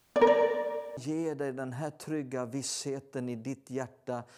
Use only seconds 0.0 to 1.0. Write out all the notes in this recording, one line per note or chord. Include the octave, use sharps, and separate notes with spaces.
D5
A#4
D5